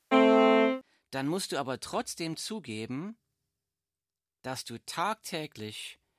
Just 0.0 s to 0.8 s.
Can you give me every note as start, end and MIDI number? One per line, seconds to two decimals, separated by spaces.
0.12 0.65 57
0.12 0.73 60